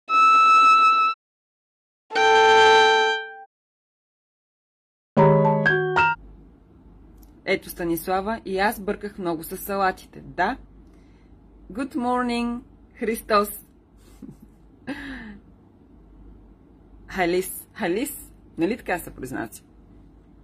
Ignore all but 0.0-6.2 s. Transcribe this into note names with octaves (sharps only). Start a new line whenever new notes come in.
E6
A4 G5
D#3 G#3 G4 C#5 A#5 B5
A5
F#4 G6 G#6
A#5 F6 E7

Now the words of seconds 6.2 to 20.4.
Ето Станислава и аз бърках много с салатите. Да. Good morning, Христос. Халис. Халис? Нали така се произнася?